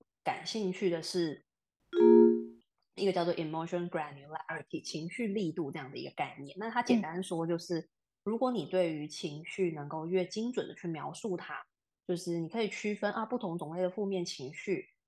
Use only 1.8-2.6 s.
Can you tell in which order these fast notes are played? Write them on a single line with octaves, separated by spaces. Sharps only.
F4 G#4 A#3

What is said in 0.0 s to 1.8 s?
感兴趣的是